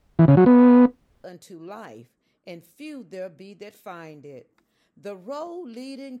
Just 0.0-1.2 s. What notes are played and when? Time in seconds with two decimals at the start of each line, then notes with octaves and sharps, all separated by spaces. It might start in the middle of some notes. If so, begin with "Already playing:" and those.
0.19 E3
0.28 C#3
0.37 F#3
0.46 B3